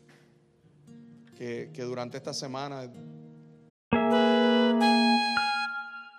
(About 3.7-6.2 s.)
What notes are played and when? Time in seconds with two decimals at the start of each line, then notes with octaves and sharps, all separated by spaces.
3.93 A#3 G#4 E5
4.11 B4
4.81 G#5
5.37 F6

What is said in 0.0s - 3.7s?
Que, que durante esta semana